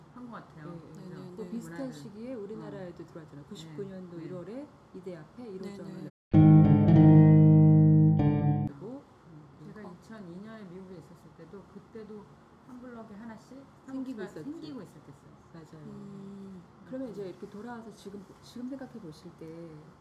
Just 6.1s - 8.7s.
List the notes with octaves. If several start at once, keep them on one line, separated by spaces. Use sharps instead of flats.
G#2 D#3
D3
E3
D#3
D3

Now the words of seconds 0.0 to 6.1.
것 같아요. 네? 네, 네, 그 네. 비슷한 문화들. 시기에 우리나라에도 들어왔잖아요. 99년도 네. 1월에 이대 앞에 1호점을 네, 네.